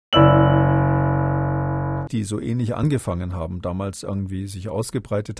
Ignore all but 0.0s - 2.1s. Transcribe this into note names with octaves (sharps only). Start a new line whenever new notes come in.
F#1 E4 D5 E6 F#7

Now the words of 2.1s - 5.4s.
die so ähnlich angefangen haben, damals irgendwie sich ausgebreitet